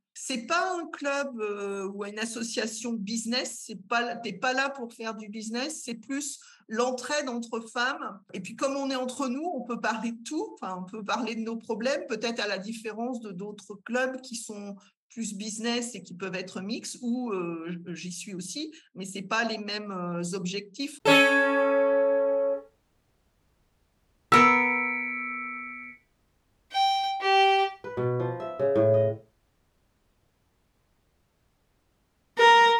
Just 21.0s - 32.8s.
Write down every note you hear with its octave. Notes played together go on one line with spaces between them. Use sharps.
C#4 A4
B3 A#4 E6 B6 C#7 D7
G5
G4
B4
B2
F3
E5
C#3
A2
D#5
A#4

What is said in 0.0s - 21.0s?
C'est pas un club euh, ou une association business. C'est pas t'es pas là pour faire du business. C'est plus l'entraide entre femmes. Et puis comme on est entre nous, on peut parler de tout. Enfin, on peut parler de nos problèmes, peut-être à la différence de d'autres clubs qui sont plus business et qui peuvent être mix ou euh, j'y suis aussi, mais c'est pas les mêmes euh, objectifs.